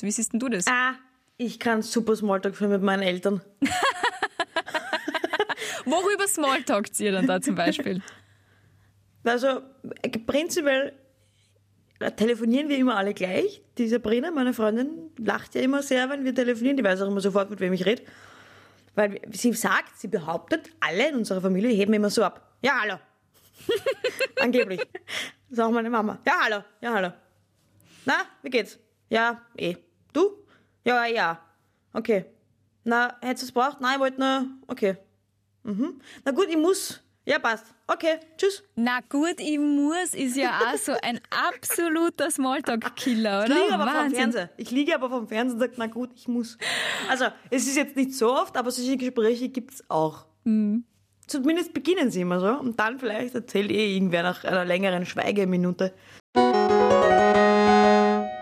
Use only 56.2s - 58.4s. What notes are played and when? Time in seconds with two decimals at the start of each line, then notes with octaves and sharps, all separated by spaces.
56.36 B3 F#4
56.53 G#3
56.69 G#3 G#4
56.80 B4
56.90 C#5
57.02 F#3 D#5
57.10 F#5
57.18 G#3 D#5
57.34 G#3 D#5
57.67 F#5
57.83 D#5